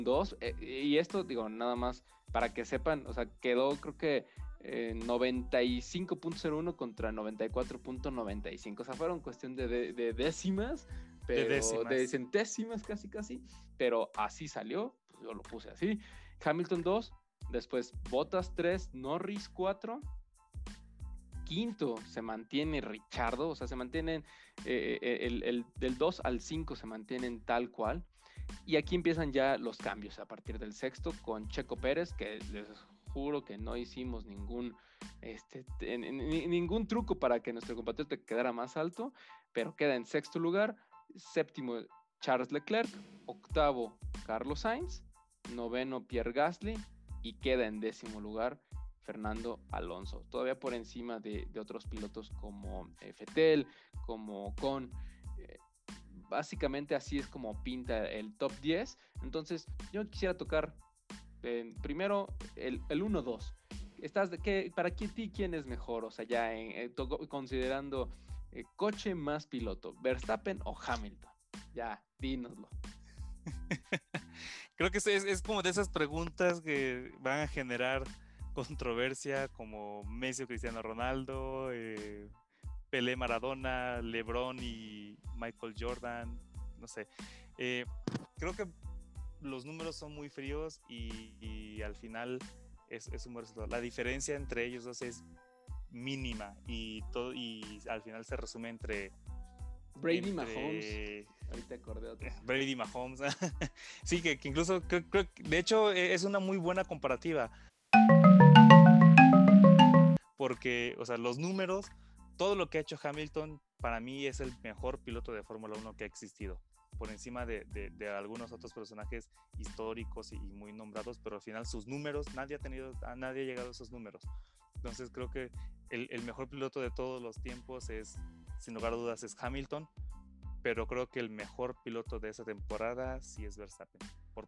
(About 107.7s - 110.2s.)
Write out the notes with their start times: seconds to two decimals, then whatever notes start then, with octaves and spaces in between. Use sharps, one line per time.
107.93 A3 G5
108.09 E3
108.24 F#3
108.40 D3
108.55 A3 A5
108.70 E3 A5
108.86 A3
109.01 E3
109.18 C4 G5
109.33 F#3
109.48 G3
109.64 E3
109.79 B3 A5
109.94 E3